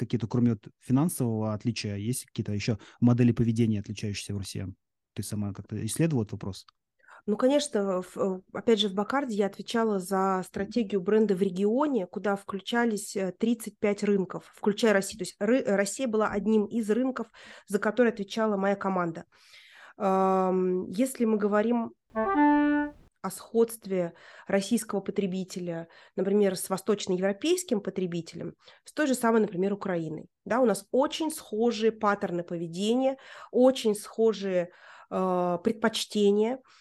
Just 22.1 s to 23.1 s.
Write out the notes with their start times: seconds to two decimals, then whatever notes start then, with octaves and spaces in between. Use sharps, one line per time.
22.15 A3
22.25 G4
22.35 D4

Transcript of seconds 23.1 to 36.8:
о сходстве российского потребителя, например, с восточноевропейским потребителем, с той же самой, например, Украиной. Да, у нас очень схожие паттерны поведения, очень схожие э, предпочтения,